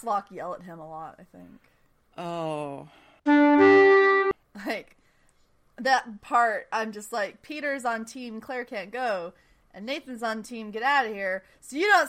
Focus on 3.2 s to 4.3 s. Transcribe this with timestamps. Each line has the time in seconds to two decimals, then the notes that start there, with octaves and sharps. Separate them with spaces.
3.26 D4
3.58 G4